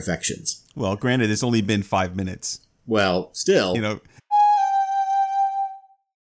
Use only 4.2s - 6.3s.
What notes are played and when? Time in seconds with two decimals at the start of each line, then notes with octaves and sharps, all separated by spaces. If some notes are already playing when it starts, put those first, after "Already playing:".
4.31 G#5
4.57 G5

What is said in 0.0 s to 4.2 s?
affections. Well, granted, it's only been five minutes. Well, still, You know,